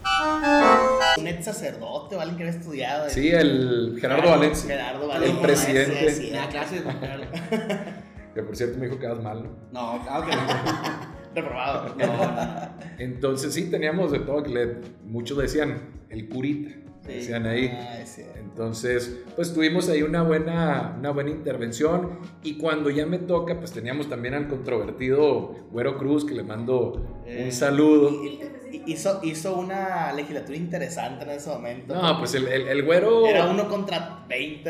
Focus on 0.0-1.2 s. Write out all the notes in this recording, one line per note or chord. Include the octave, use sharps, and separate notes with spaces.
G5 D6 E6 F#6
D#4
D4 G#5 A5
A3 A#3 C4 F#4 E5 C#6
C5
E5 G5 G#5 B5 F#6 G6